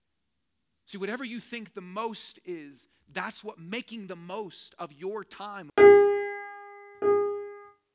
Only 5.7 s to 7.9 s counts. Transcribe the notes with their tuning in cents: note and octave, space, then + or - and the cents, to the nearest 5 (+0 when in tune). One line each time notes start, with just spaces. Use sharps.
G#4 -40
G#4 -30